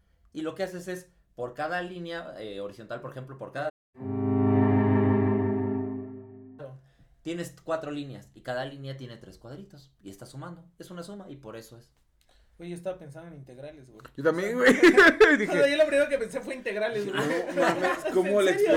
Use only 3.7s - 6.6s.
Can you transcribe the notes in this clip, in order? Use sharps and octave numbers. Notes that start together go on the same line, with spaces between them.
G#2 C3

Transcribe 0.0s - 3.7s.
Y lo que haces es, por cada línea eh, horizontal, por ejemplo, por cada...